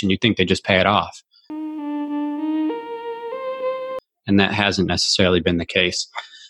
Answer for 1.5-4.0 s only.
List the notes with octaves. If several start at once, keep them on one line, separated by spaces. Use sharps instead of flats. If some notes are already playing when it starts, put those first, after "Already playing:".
Already playing: D#4
D4
D4
D#4
A#4
C5
C5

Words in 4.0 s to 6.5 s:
And that hasn't necessarily been the case.